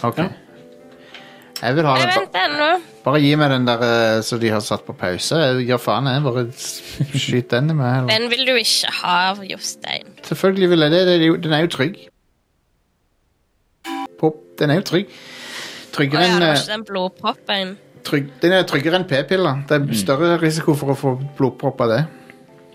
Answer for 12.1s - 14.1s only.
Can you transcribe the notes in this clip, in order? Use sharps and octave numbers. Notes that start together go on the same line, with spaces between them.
C#4 E4 G5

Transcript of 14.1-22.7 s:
Pop. Den er jo trygg. Å Tryggere ja, enn det var eh, ikke den blodproppen. trygg, Den er tryggere enn p-piller. Det er større risiko for å få blodpropp av det.